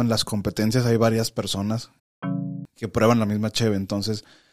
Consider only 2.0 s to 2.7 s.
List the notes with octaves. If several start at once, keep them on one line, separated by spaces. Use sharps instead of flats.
C3 D#3 F#3 C#4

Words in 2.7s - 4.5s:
que prueban la misma cheve. Entonces,